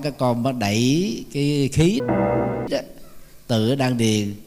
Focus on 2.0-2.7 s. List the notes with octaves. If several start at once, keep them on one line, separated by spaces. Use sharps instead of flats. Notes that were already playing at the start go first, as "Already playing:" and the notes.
Already playing: B2 B4
C2
C2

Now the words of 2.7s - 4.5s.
đó từ đan điền